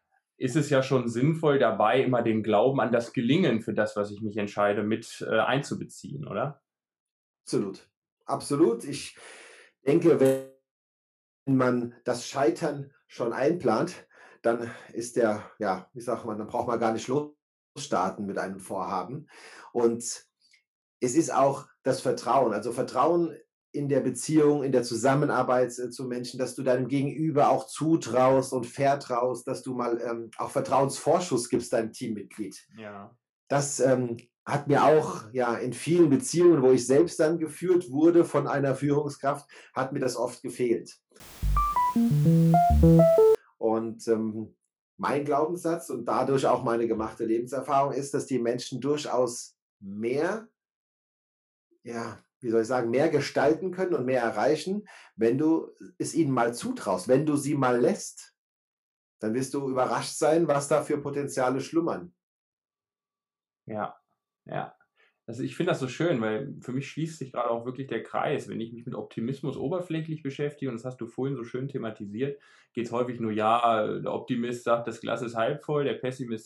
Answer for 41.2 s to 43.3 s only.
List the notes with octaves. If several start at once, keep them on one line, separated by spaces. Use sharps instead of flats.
G1
D6
B5
A#3
D3
E3
F5
D2
E3
E5
A4